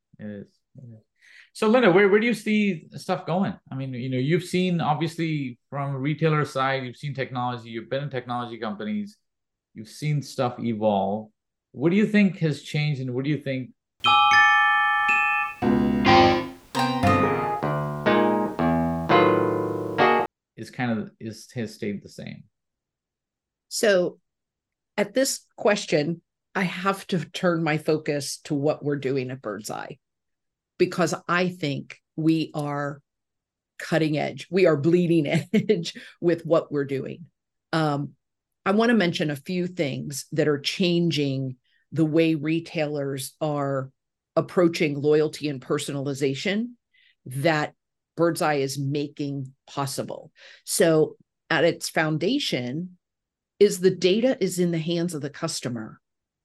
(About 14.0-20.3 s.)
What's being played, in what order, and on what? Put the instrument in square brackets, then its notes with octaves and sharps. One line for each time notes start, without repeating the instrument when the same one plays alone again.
[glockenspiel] G#5 D6 E6 D#7 G7
A6 C#7
D#7 E7
[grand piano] C#2 B2
[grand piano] G#1 [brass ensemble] C4 [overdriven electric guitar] F4 G5
[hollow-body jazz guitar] C3 [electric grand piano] B3 A#5 [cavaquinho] C5 G5
[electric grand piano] A1 B2 D3 [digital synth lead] G2 [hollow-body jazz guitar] C4 [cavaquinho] F4 D#5
[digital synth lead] G#4 [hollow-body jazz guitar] A#4
[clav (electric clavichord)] D2
A#2 G#3 D#4
E2
A2 D#3 F#3 F4 B4
A#3 D4 F#4 G#4 D#5